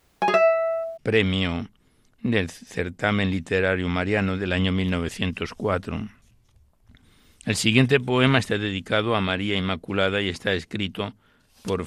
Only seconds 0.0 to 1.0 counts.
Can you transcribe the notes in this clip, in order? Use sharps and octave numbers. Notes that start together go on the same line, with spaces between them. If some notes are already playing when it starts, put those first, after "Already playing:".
G#5
G#4
E5